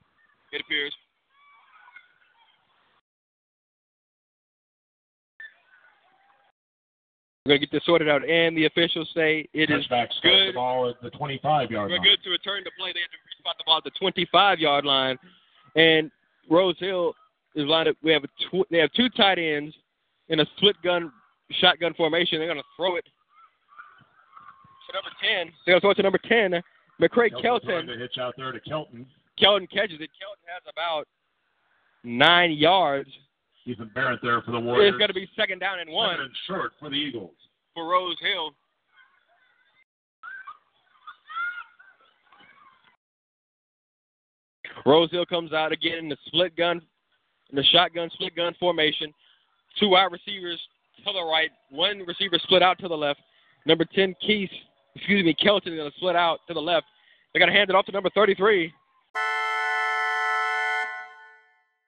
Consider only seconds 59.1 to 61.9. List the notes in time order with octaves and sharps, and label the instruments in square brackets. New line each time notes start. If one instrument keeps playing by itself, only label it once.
[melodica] A4 E5 F#5 C6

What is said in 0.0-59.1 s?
It appears. We're gonna get this sorted out, and the officials say it is Touchback good. the ball at the 25 yard We're line. good to return to play. They have to respot the ball at the 25 yard line, and Rose Hill is lined up. We have a tw- they have two tight ends in a split gun shotgun formation. They're going to throw it to number 10. They're going to throw it to number 10, McCray Kelton trying Kelton. to hitch out there to Kelton. Kelton catches it. Kelton has about nine yards. Ethan Barrett there for the Warriors. It's going to be second down and one Second and short for the Eagles. for Rose Hill. Rose Hill comes out again in the split gun, in the shotgun split gun formation. Two wide receivers to the right, one receiver split out to the left. Number 10, Keith, excuse me, Kelton is going to split out to the left. They're going to hand it off to number 33,